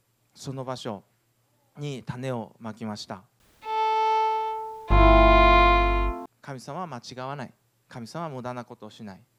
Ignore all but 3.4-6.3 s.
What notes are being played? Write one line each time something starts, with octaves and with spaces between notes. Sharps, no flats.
A4
G1 A3 C4 E4 F4